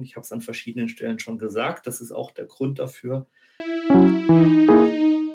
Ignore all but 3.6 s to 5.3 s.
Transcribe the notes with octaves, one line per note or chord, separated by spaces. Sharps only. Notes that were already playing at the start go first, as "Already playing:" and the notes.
Already playing: E4
F#3 C#4
E3 D#4
A#3 E4 G#4